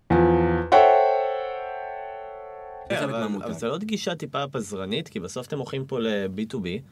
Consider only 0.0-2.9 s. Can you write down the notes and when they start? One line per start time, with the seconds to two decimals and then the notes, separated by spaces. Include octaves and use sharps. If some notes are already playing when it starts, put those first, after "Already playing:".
0.10 E2 F3
0.72 A4 C5 C#5 E5 F#5 G5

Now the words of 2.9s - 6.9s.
אבל- זה לא גישה טיפה פזרנית, כי בסוף אתם מוכרים פה ל-B2B,